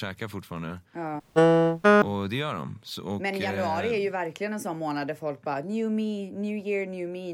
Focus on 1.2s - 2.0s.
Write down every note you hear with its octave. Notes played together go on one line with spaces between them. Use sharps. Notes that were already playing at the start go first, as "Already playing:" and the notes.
E3
G#3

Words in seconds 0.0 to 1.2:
käkar fortfarande. Ja.